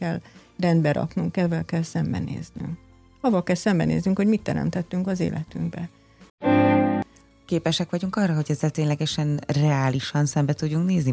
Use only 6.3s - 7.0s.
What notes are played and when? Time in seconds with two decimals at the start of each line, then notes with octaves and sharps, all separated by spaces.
6.43 G#2 F3 C4 D4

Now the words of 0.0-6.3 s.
kell rendbe raknunk, ezzel kell szembenéznünk. Avval kell szembenéznünk, hogy mit teremtettünk az életünkbe.